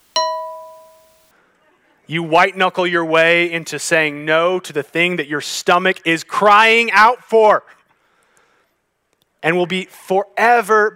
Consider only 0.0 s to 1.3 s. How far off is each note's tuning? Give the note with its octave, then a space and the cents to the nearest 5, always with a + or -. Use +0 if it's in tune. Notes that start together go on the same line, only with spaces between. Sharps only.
D#5 +45 B5 +0